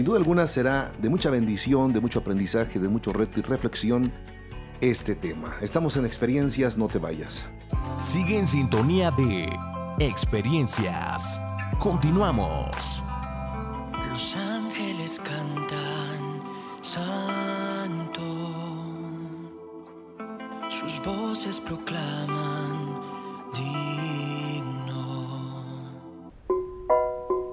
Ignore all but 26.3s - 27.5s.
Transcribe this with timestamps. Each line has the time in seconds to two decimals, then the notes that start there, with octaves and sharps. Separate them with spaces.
26.50 F#4
26.90 B4 D#5 F#5 B5
27.30 F#4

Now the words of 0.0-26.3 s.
duda alguna será de mucha bendición, de mucho aprendizaje, de mucho reto y reflexión este tema. Estamos en experiencias, no te vayas. Sigue en sintonía de experiencias. Continuamos. Los ángeles cantan, santo. Sus voces proclaman, digno.